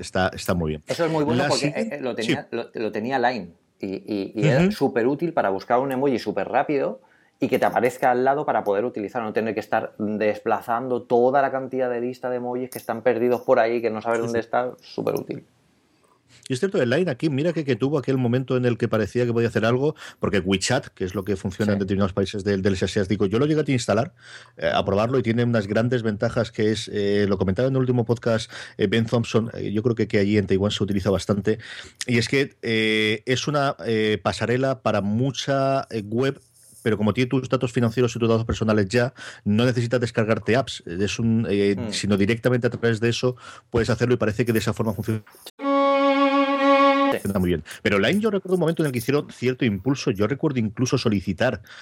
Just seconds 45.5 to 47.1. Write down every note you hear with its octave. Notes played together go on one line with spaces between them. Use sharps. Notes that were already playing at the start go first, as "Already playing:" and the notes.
C#4
C#4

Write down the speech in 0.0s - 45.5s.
está, está muy bien. Eso es muy bueno porque eh, lo, tenía, lo, tenía Line y, y, era súper útil para buscar un emoji súper rápido y que te aparezca al lado para poder utilizar, no tener que estar desplazando toda la cantidad de lista de emojis que están perdidos por ahí, que no sabes dónde está, súper útil. Y es cierto, el Line aquí, mira que, que, tuvo aquel momento en el que parecía que podía hacer algo, porque WeChat, que es lo que funciona en determinados países del, del asiático, yo lo llegué a instalar, eh, a probarlo y tiene unas grandes ventajas que es, eh, lo comentaba en el último podcast eh, Ben Thompson, yo creo que, que allí en Taiwán se utiliza bastante, y es que es una pasarela para mucha web pero como tiene tus datos financieros y tus datos personales ya, no necesitas descargarte apps, es un, eh, hmm. sino directamente a través de eso puedes hacerlo y parece que de esa forma funciona